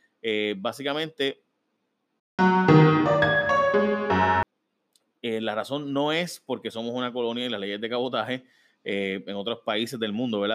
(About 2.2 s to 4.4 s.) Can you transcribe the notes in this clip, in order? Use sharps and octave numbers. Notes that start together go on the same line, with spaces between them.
F#3
D#3
D5
G#6
C#5
G#3
F#2